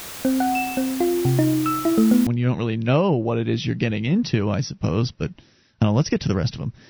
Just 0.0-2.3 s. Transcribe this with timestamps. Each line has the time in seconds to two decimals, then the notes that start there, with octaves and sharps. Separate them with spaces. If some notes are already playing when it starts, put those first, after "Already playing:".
0.25 C4
0.40 F#5
0.55 E7
0.77 C4
1.00 F4
1.25 C3
1.39 D#4
1.66 E6
1.85 E4
1.98 A3
2.11 B3